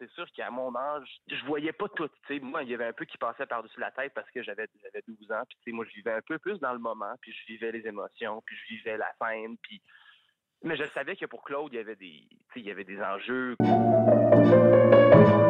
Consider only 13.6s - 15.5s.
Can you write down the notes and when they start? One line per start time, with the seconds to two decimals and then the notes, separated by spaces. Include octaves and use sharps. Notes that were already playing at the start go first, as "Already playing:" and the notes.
Already playing: A#2 F#3 A3 D4 F#5
13.71 F5
13.92 E5
14.08 D#5
14.12 D5
14.32 A#2 F3 A3 D4 D5
14.52 C5
14.73 C#5
14.92 C#5
15.12 A2 E3 G#3 D5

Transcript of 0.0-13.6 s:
C'est sûr qu'à mon âge, je voyais pas tout. sais moi, il y avait un peu qui passait par-dessus la tête parce que j'avais j'avais 12 ans, puis moi je vivais un peu plus dans le moment, puis je vivais les émotions, puis je vivais la scène, puis mais je savais que pour Claude, il y avait des, il y avait des enjeux,